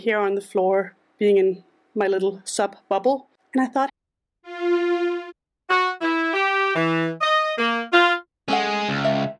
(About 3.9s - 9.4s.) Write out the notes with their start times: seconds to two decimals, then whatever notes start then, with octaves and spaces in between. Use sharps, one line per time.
4.43 F4
5.70 F#4
6.01 E4
6.34 G4
6.75 E3
7.21 D#5
7.58 A#3
7.93 F4
8.48 G#3 C#4 G#4 A4 F#5
8.89 C#2
9.04 E5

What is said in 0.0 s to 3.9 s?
here on the floor, being in my little sub bubble, and I thought,